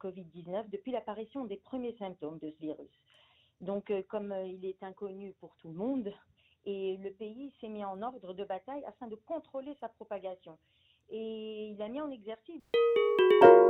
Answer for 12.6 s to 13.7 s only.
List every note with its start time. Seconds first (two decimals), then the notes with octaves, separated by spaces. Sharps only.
12.74 A#4
12.96 G#4
13.19 F#4
13.30 G#4
13.41 F4 F#4 A#4 C#5 F5 A#5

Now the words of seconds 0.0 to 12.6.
Covid-19 depuis l'apparition des premiers symptômes de ce virus. Donc, euh, comme il est inconnu pour tout le monde, et le pays s'est mis en ordre de bataille afin de contrôler sa propagation. Et il a mis en exercice